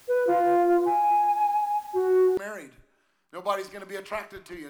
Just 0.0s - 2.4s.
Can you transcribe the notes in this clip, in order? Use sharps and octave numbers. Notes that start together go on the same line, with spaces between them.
B4
F4
G#5
F#4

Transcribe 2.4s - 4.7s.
married. Nobody's going to be attracted to you.